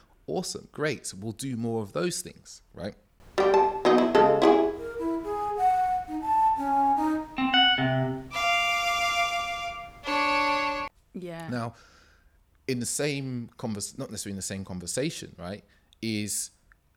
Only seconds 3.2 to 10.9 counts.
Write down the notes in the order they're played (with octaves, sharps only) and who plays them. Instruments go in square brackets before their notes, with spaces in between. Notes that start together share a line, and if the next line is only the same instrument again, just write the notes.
[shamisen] G3 G5
A5
F#3 B3 D#4
E4
C#3 G#3 A4
E4 F#4 G#4
[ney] A#4
E4
G#4
F#5
D#4
A5
C#4
D#4
[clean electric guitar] C4
F#5
C3
[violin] F5 D6
D4 C#5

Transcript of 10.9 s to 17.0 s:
Yeah. Now, in the same convers, not necessarily in the same conversation, right? Is